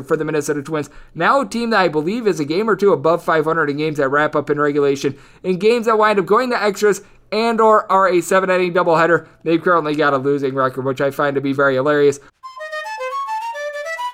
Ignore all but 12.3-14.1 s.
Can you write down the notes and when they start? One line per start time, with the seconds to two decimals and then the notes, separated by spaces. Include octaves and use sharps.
12.44 C6
12.59 D#5
12.71 D#5
12.85 A5
12.99 C5
13.11 C#6
13.27 A5
13.41 A#5
13.54 D5
13.73 D5
13.84 E5
13.98 B5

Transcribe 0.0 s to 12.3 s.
And for the Minnesota Twins, now a team that I believe is a game or two above 500 500 in games that wrap up in regulation. In games that wind up going to extras, and or are a seven inning doubleheader. They've currently got a losing record, which I find to be very hilarious.